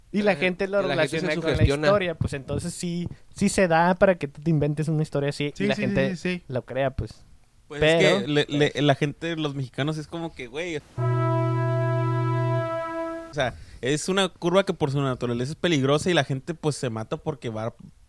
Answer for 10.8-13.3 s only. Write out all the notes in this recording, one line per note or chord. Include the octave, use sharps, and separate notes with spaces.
B2 E4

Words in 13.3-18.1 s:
sea, es una curva que por su naturaleza es peligrosa y la gente pues se mata porque va